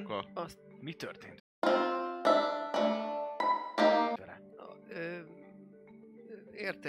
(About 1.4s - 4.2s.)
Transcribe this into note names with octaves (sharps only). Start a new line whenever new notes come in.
C4 F4
D4 E5
A3 D4
B5
A#3 D#4 G4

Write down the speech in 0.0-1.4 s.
annak a... Azt, Mi történt